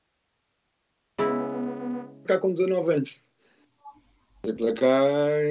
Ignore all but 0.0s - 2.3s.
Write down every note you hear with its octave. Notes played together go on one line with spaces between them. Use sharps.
C#3 G#3 B3 E4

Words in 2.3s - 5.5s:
cá com 19 anos. Veio para cá